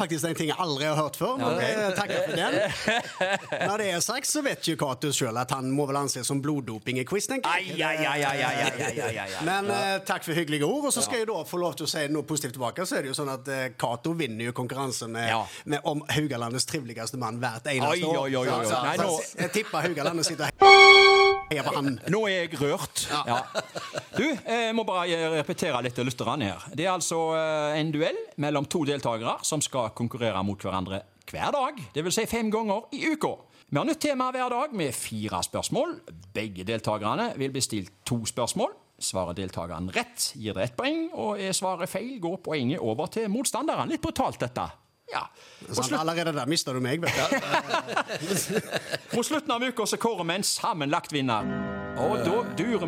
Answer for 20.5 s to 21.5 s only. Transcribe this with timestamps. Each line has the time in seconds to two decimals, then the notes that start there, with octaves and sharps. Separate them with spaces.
20.62 G4 G5 C#6